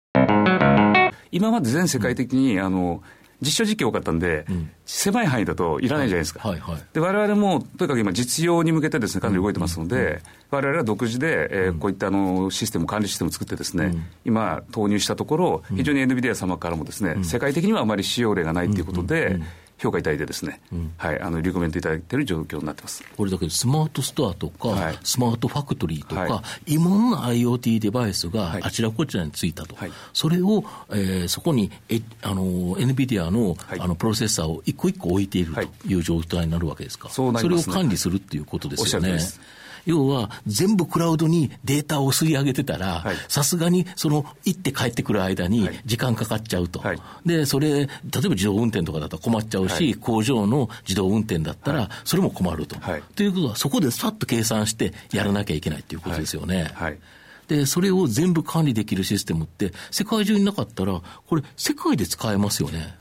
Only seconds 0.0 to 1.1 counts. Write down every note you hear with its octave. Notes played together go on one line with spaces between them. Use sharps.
C2
G#2
F#3
C#2
G#2
F#4